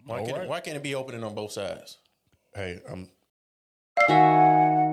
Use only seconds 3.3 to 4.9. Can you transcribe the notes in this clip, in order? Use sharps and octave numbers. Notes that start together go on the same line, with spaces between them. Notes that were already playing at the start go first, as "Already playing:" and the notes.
D5 F5 E6 C7
D#3 F#4 E5 F#5 G#5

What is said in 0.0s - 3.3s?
Why can't, right. why can't it be opening on both sides? Hey, um,